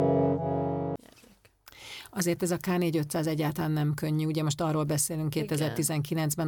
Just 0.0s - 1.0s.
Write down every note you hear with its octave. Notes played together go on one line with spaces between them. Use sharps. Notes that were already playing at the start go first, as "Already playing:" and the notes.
Already playing: F#2 C#3 E3
F#2 C#3 E3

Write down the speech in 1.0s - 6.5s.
nyerjek. Azért ez a K4500 egyáltalán nem könnyű. Ugye most arról beszélünk 2019-ben